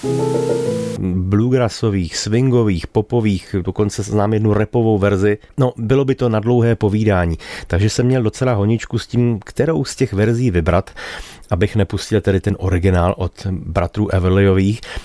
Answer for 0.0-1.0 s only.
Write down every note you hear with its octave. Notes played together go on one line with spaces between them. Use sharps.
C3 E3 G#4
A4
A#4
A#4
A2 E3 B4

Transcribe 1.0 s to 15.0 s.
bluegrassových, swingových, popových, dokonce znám jednu repovou verzi. No, bylo by to na dlouhé povídání, takže jsem měl docela honičku s tím, kterou z těch verzí vybrat, abych nepustil tedy ten originál od bratrů Everlyových.